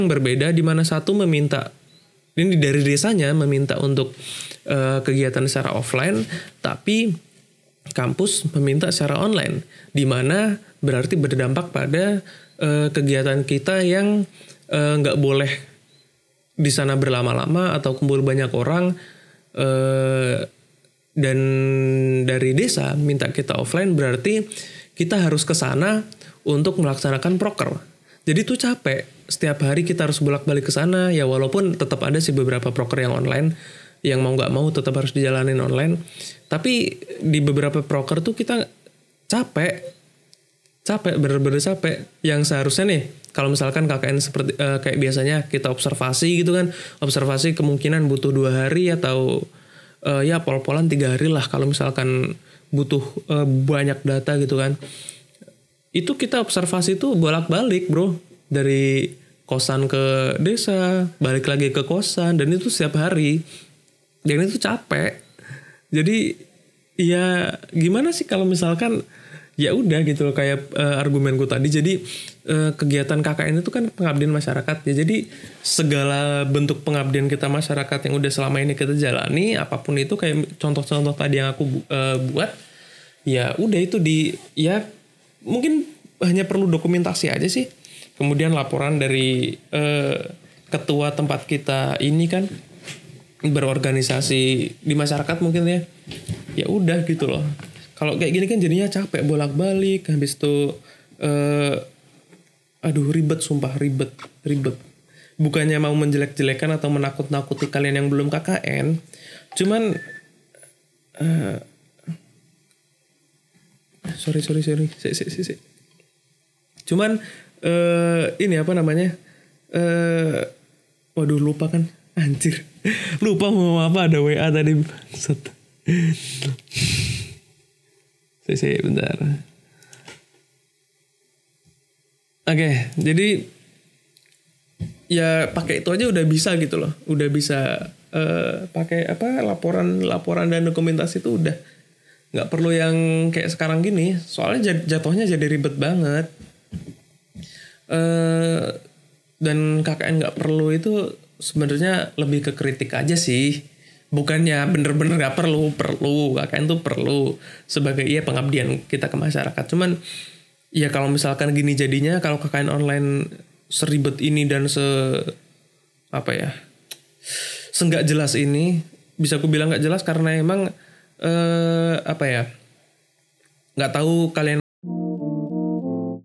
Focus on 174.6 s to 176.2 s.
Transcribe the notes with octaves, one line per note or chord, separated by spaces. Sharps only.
F3 A#3 D#4
D#3 A3 D4
F3 A#3 D#4
A2 F3 A3 C4